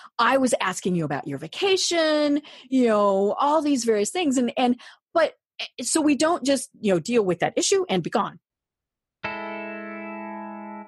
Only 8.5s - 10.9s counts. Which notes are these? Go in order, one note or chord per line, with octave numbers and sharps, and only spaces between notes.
G#3 E4 A4